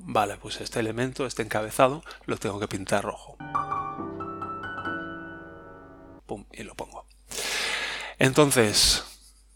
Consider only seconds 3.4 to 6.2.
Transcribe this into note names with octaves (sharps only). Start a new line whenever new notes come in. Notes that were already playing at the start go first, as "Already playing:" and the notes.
Already playing: E2 D3 G5 F#6
D6
D6
C#6
G2 E3
E6
E6
F#6
E6
F#2 E3 F#6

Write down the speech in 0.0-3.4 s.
Vale, pues este elemento, este encabezado, lo tengo que pintar rojo.